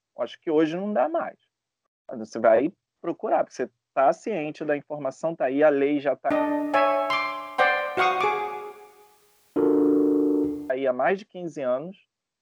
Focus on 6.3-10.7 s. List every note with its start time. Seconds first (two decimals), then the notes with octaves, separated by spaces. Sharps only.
6.31 D4 D#5
6.74 C#5 E5 G#5
7.10 C6 D6
7.58 C5 D5 F#5 G5 C6
7.97 F#4 F5 F#5 C#6 D#6
8.21 G#4 D6
9.56 D4 F4 F#4 A4 A#4